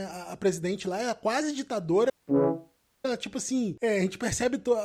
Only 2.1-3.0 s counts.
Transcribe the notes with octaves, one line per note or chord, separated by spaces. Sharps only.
C#3 E3